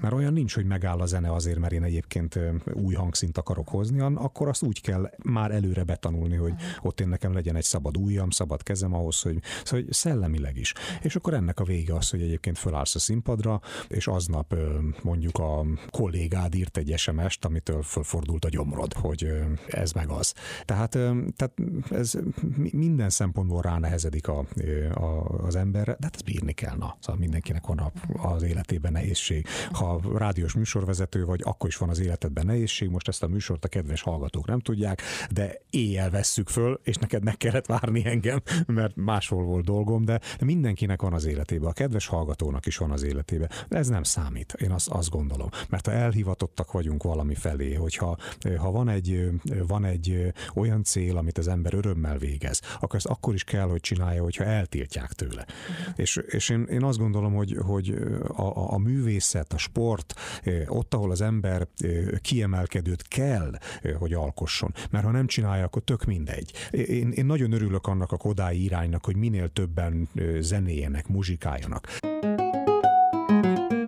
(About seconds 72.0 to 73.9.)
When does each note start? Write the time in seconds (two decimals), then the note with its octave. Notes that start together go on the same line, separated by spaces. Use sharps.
72.03 D#4
72.23 G#3
72.38 F#4
72.53 C#4
72.67 G#4
72.84 F#5
73.13 E4
73.29 G#3
73.43 F#3
73.56 F4
73.70 A#3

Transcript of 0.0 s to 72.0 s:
Mert olyan nincs, hogy megáll a zene azért, mert én egyébként új hangszint akarok hozni, akkor azt úgy kell már előre betanulni, hogy ott én nekem legyen egy szabad ujjam, szabad kezem ahhoz, hogy, szóval, hogy szellemileg is. És akkor ennek a vége az, hogy egyébként fölállsz a színpadra, és aznap mondjuk a kollégád írt egy SMS-t, amitől fölfordult a gyomrod, hogy ez meg az. Tehát, tehát ez minden szempontból ránehezedik a, a, az emberre, de hát ezt bírni kell, na. Szóval mindenkinek van az életében nehézség. Ha rádiós műsorvezető vagy, akkor is van az életedben nehézség. Most ezt a műsort a kedves hallgatók nem tudják, de éjjel vesszük föl, és neked meg kellett várni engem, mert máshol volt dolgom, de, de mindenkinek van az életében. A kedves hallgatónak is van az életében. De ez nem számít, én azt, azt gondolom. Mert ha elhivatottak vagyunk valami felé, hogyha ha van egy, van egy olyan cél, amit az ember örömmel végez, akkor ezt akkor is kell, hogy csinálja, hogyha eltiltják tőle. Uh-huh. És, és én, én azt gondolom, hogy, hogy a, a művészet, a sport, ott, ahol az ember kiemelkedőt kell, hogy alkosson. Mert ha nem csinálja, akkor tök mindegy. Én, én nagyon örülök annak a kodái iránynak, hogy minél többen zenéjenek, muzsikáljanak.